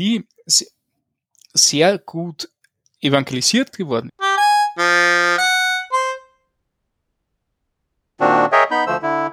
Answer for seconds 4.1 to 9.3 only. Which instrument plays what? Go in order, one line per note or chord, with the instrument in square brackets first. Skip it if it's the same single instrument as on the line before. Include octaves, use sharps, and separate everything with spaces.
[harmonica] G4
G#5
F3
F#5
C5
[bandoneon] A#2 D#3 C4 D4 F#4
G#4 A#4 C#5 D#5 E5 G5
B3 D#4 B5 G6
D2 F3 A3 C5 E6
D3 E4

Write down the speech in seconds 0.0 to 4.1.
ich sehr gut evangelisiert geworden